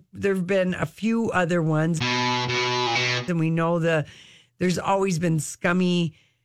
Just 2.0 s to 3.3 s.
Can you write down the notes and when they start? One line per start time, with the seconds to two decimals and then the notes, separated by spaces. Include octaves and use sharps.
2.01 B2
2.48 B2
2.87 A#2
2.95 B2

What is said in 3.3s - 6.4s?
and we know the there's always been scummy